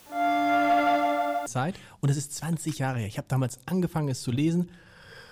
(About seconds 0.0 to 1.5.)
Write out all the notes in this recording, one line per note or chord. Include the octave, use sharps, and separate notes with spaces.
D4 F5